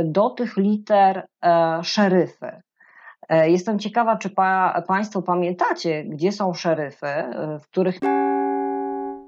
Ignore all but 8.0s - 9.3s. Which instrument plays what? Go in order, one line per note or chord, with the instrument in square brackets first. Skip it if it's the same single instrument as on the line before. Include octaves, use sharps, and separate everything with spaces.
[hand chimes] C#4 G4 F#5 G#5